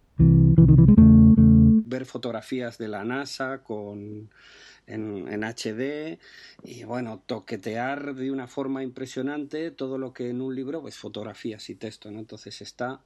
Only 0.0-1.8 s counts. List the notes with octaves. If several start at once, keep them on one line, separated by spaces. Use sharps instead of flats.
C2 C3 E3
C2 C3 E3
D#3
E3
G#3
E2 C#3 A3
E2 C#3 A3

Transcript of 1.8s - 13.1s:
ver fotografías de la NASA con en, en HD y bueno, toquetear de una forma impresionante todo lo que en un libro pues fotografías y texto, ¿no? Entonces está